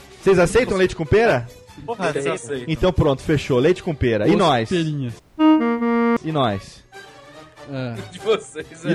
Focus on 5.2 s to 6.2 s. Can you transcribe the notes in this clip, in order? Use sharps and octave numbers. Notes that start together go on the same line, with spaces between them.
D#4
A#3
A#3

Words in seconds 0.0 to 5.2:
Vocês aceitam leite com pera? Porra. Então pronto, fechou. Leite com pera. E nós? perinhas.